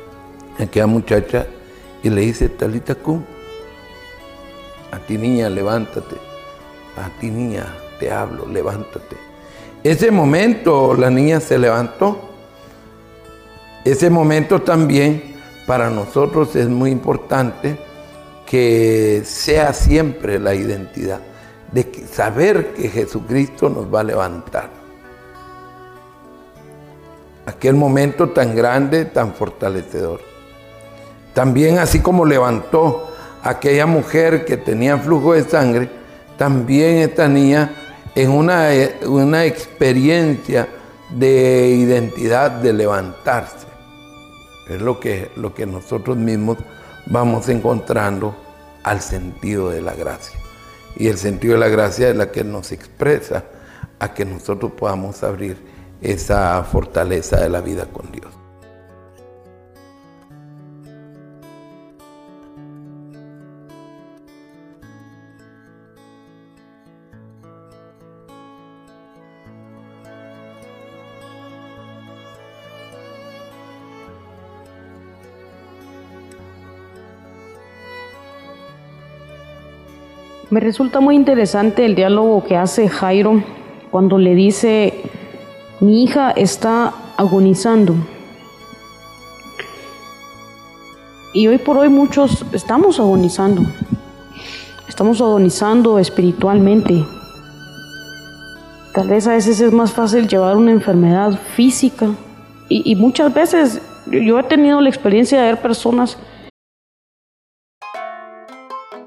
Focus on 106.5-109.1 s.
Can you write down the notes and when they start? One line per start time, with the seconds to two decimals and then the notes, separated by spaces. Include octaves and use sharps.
107.82 G#5 C6 D#6
107.94 A3 F4 F#4 E5
108.48 C4 C6
108.70 A4 C5
108.92 G#3 B3 E4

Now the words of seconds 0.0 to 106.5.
aquella muchacha y le dice, Talita cum, a ti niña, levántate, a ti niña, te hablo, levántate. Ese momento la niña se levantó. Ese momento también para nosotros es muy importante que sea siempre la identidad, de saber que Jesucristo nos va a levantar. Aquel momento tan grande, tan fortalecedor. También así como levantó aquella mujer que tenía flujo de sangre, también esta niña en una, una experiencia de identidad, de levantarse. Es lo que, lo que nosotros mismos vamos encontrando al sentido de la gracia. Y el sentido de la gracia es la que nos expresa a que nosotros podamos abrir esa fortaleza de la vida con Dios. Me resulta muy interesante el diálogo que hace Jairo cuando le dice, mi hija está agonizando. Y hoy por hoy muchos estamos agonizando. Estamos agonizando espiritualmente. Tal vez a veces es más fácil llevar una enfermedad física. Y, y muchas veces yo he tenido la experiencia de ver personas